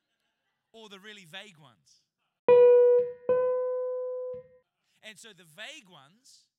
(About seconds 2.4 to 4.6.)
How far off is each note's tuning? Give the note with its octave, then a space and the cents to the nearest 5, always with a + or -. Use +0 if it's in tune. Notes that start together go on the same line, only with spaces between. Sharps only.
B4 -20
B4 +35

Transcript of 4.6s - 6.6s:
And so the vague ones,